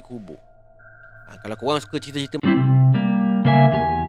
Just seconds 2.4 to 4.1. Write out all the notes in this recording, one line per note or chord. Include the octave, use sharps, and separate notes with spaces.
D3 F#3 G3 C4 E4
C3
G3 A#3
C#3 A#3 A#4 E5 G#5
E2 G4 G#5